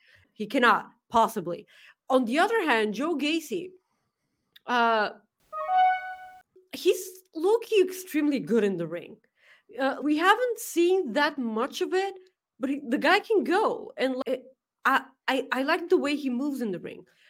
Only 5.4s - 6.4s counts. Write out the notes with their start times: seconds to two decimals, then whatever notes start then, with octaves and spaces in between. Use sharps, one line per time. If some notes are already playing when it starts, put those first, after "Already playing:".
5.52 D#5
5.60 C#6
5.68 F#5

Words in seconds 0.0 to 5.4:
He cannot possibly. On the other hand, Joe Gacy, uh,